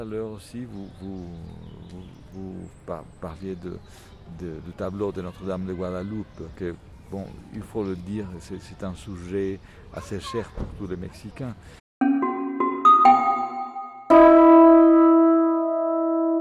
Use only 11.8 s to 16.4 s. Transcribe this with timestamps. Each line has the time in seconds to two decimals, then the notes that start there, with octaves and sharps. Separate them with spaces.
12.01 C#4
12.22 F#4
12.60 F#4
12.85 D#6
13.05 G5
14.10 E4 D#5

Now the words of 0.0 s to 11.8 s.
à l'heure aussi, vous, vous, vous, parliez de, de, du tableau de Notre-Dame de Guadeloupe, que bon, il faut le dire, c'est un sujet assez cher pour tous les Mexicains.